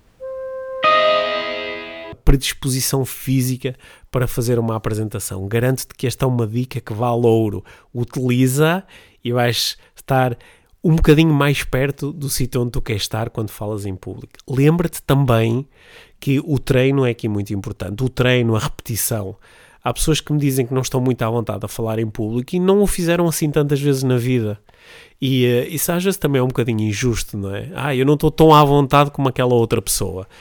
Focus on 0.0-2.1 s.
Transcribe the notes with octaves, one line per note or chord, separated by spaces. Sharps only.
C5
E4 G#4 D#5